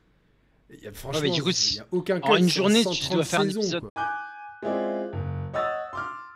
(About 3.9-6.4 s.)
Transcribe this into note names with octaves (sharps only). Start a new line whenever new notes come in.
G#5 D6 F#6 G6
G#3 C4 C#4 E4 F4 D5
F#1
C#5 D#5 F#5 D#6 E6 A6
C6 D6 F6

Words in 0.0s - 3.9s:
Il y a, franchement, mais du coup, il si- y a aucun cut. En une journée, tu 130 dois faire un saisons, épisode quoi.